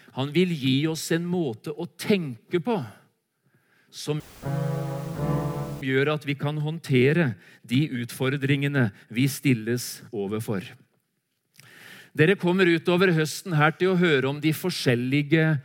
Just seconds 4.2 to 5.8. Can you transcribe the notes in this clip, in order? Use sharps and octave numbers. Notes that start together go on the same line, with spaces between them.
C#3 E3
C#2 D3 E3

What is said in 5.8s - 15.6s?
gjør at vi kan håndtere de utfordringene vi stilles overfor. Dere kommer utover høsten her til å høre om de forskjellige